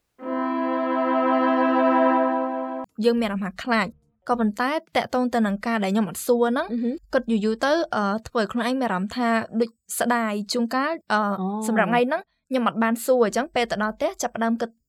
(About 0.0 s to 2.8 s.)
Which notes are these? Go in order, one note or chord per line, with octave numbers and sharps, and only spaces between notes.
C4 E4